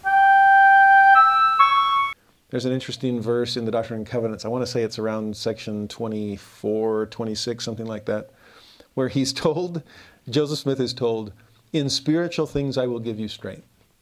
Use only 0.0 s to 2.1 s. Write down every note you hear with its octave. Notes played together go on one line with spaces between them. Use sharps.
G5
E6
C#6